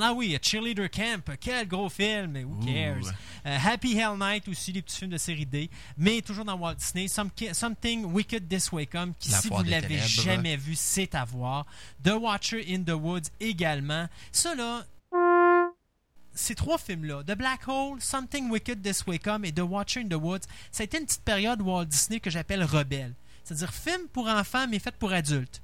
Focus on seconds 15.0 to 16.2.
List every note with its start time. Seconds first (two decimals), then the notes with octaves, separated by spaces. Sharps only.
15.14 F4